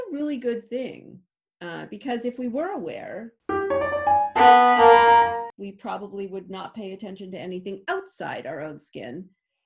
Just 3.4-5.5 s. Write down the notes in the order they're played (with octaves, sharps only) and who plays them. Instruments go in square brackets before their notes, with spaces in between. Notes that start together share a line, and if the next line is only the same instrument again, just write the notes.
[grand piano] G4
C#5
D5
D5
G#5
[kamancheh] B3 [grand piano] A5
[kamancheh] A#3 [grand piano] A5
[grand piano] B5
A#5
A#5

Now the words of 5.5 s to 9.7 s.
we probably would not pay attention to anything outside our own skin